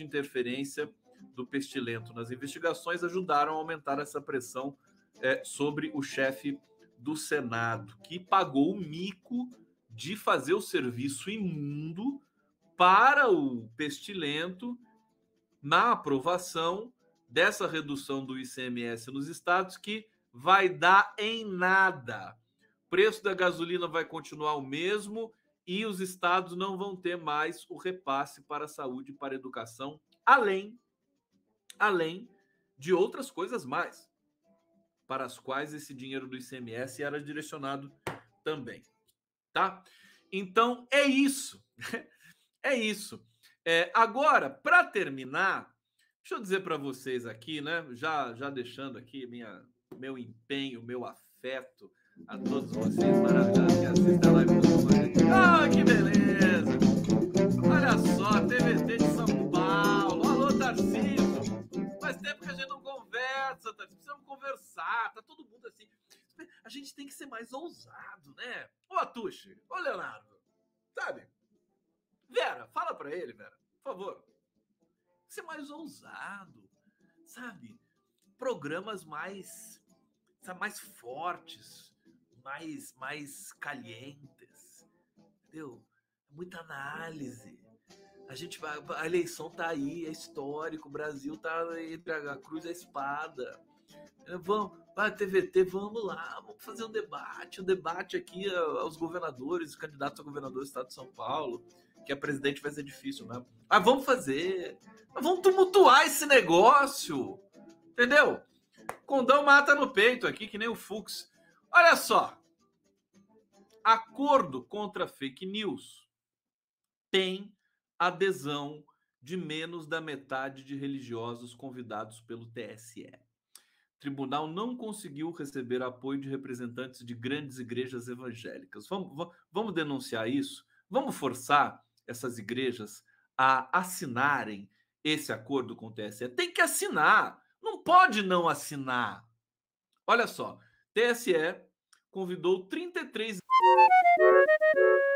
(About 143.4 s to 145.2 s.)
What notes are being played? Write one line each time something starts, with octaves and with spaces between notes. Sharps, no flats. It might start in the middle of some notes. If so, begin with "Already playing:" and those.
C6
F#4 C5 A#5
A5
F#5
F5
F#4 A4 C5 D#5
C#5
D#5
D#5
F#4 A4 C5 C#5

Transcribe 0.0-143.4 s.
de interferência do pestilento nas investigações ajudaram a aumentar essa pressão é, sobre o chefe do Senado, que pagou o mico de fazer o serviço imundo para o pestilento na aprovação dessa redução do ICMS nos estados, que vai dar em nada. O preço da gasolina vai continuar o mesmo e os estados não vão ter mais o repasse para a saúde e para a educação, além, além de outras coisas mais, para as quais esse dinheiro do ICMS era direcionado também. Tá? Então é isso. é isso. É, agora, para terminar, Deixa eu dizer para vocês aqui, né? Já, já deixando aqui minha, meu empenho, meu afeto a todos vocês maravilhosos que assistem a live do Ah, que beleza! Olha só, TVT de São Paulo. Alô, Tarcísio! Faz tempo que a gente não conversa, Tarcísio. Precisamos conversar. Tá todo mundo assim. A gente tem que ser mais ousado, né? Ô, Atushi, ô, Leonardo, sabe? Vera, fala para ele, Vera, por favor ser mais ousado, sabe? Programas mais, sabe, mais fortes, mais, mais calientes, entendeu? Muita análise. A gente vai, a eleição tá aí, é histórico, o Brasil tá entre a cruz e a espada. É, vamos, vai TVT, vamos lá, vamos fazer um debate, um debate aqui aos governadores, os candidatos a governador do estado de São Paulo que a presidente vai ser difícil mesmo. Ah, vamos fazer. Vamos tumultuar esse negócio. Entendeu? Condão mata no peito aqui, que nem o Fux. Olha só. Acordo contra fake news. tem adesão de menos da metade de religiosos convidados pelo TSE. Tribunal não conseguiu receber apoio de representantes de grandes igrejas evangélicas. Vamos, vamos denunciar isso? Vamos forçar essas igrejas a assinarem esse acordo com o TSE? Tem que assinar, não pode não assinar. Olha só, TSE convidou 33